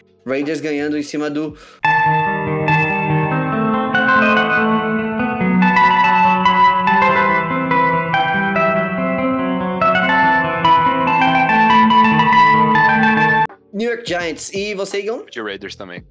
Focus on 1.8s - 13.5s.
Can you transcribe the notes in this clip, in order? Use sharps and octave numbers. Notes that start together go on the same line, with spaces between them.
D#3 A5
D#3
G3
D#3
D#3 A5
G3
D#3
C4
A3
C4
C4 F#5
C5
A3
D#5
E3 F#5
A3
A3
A3
B3
F#3
B3 A5
B5
F#3 A5
B5
F#3 A5
F#3
F#3 B5
F#3
G3 A5
C5
E3
B4
E3
C4
E3 B4
E3
E3 G5
G3
F#3 E5
F#3
C4
C4
F#3
F#3
F#3 E5
F#5
C4
A5
E3
E3
E3 B5
C4
C4 A5
G5
E3
G5
A3 A5
A3 B5
A3 B5
A5
D#3
B5
A3 B5
D#3
D#3 A5
G5
A3
A5
D#3 A5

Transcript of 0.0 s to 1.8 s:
Raiders ganhando em cima do